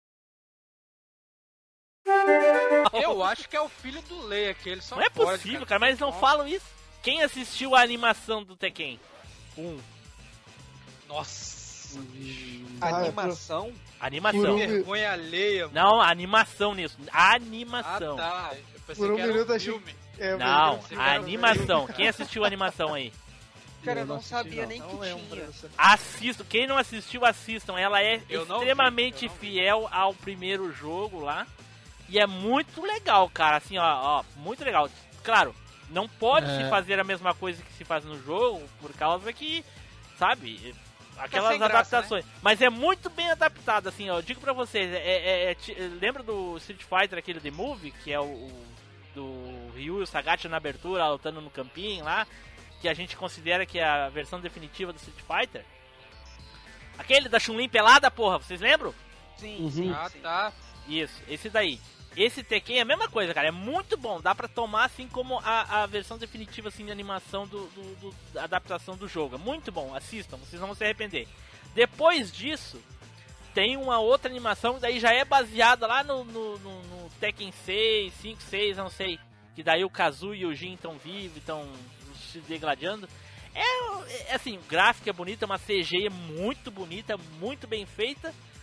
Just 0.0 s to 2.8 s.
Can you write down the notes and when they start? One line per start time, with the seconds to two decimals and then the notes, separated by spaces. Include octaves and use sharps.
2.07 G4
2.27 D4
2.40 D5
2.53 B4
2.70 D4